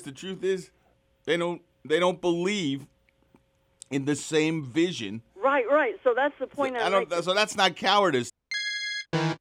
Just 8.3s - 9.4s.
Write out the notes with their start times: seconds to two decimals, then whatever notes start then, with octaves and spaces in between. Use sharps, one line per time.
8.51 G#6 C7
9.13 D#3 E3